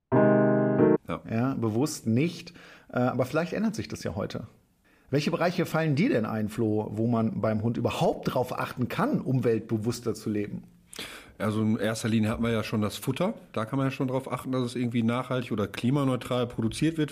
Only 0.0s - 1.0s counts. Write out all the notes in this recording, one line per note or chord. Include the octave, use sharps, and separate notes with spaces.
C3 D#3 G#3
D#3 F#3 A3